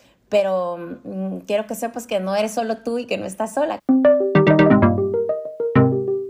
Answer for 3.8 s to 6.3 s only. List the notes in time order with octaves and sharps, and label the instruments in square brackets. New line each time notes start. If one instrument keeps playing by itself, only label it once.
[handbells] C4
D5
G4
[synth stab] D#3 G3 [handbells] G4
[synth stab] D#3 G3
[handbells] D#5
[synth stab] D#3 G3
[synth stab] G#2 C3 [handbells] D#5
[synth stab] G2 A#2 [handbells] D#5
[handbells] G4
A#4
D#5
D#5
A#4
[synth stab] G#2 C3 [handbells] A#4
[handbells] G4
G4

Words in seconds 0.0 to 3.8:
Pero mm, quiero que sepas que no eres solo tú y que no estás sola,